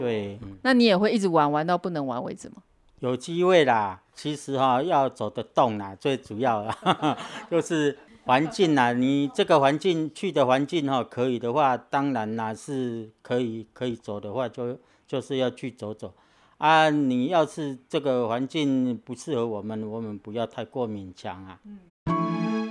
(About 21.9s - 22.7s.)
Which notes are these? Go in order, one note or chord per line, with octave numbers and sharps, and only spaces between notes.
E3 F3 A3 D4 E4 G#5 C#6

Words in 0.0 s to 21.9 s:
对，那你也会一直玩玩到不能玩为止吗？有机会啦，其实哈要走得动啦，最主要啊就是环境啦。你这个环境去的环境哈可以的话，当然啦是可以可以走的话，就就是要去走走。啊，你要是这个环境不适合我们，我们不要太过勉强啊。